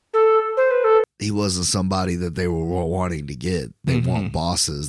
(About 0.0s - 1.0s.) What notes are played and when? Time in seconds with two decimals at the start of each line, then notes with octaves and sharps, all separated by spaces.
0.13 A4
0.57 C5
0.71 B4
0.84 A4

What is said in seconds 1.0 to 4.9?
He wasn't somebody that they were wanting to get. They Mhm. want bosses.